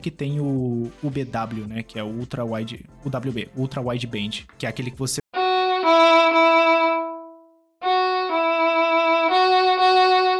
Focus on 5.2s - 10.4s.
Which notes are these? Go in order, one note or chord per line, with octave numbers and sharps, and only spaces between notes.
F#4
E4
E4
F#4
E4
F#4
F#4